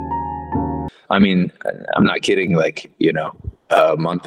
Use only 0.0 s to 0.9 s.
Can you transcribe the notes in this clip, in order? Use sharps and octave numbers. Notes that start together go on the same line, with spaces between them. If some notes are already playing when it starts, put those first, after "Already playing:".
Already playing: D#2 C#3 F#3 G#5 A5
A#5
D#2 C#3 F#3 A5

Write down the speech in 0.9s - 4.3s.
I mean, I'm not kidding. Like, you know, a month